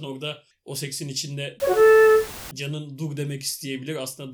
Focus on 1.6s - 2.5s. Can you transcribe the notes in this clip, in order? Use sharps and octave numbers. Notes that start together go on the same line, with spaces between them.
C#5
F#4
A4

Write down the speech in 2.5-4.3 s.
canın dur demek isteyebilir. Aslında